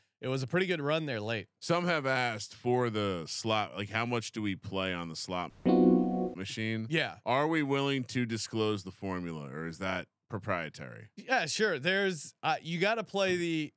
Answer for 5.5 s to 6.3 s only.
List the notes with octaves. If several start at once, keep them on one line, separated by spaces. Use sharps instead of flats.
F#3 B3 C4 D#4 F4 F#4